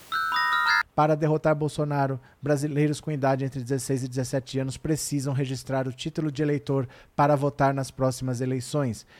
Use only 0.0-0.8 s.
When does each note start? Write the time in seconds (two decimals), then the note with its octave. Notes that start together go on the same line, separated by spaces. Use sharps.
0.12 E6 F#6 G6
0.32 B5 D#6 A#6
0.52 D#6 F6
0.66 A#5 F6 F#6 G#6 A6 C7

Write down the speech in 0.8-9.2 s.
Para derrotar Bolsonaro, brasileiros com idade entre 16 e 17 anos precisam registrar o título de eleitor para votar nas próximas eleições.